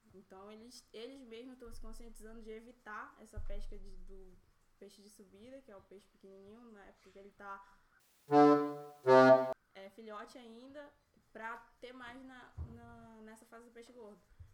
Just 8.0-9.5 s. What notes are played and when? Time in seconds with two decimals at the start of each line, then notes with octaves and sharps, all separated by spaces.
8.30 D3
9.06 C3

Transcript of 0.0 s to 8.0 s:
Então eles, eles mesmos estão se conscientizando de evitar essa pesca de, do peixe de subida, que é o peixe pequenininho, na época que ele está